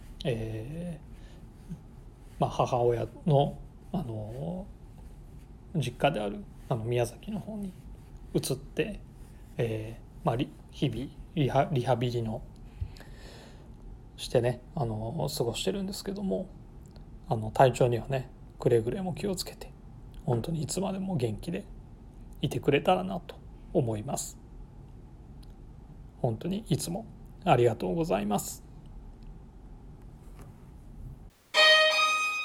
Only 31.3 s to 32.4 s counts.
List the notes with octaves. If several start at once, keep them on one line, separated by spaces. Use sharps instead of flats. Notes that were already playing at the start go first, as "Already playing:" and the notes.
D#5
D#6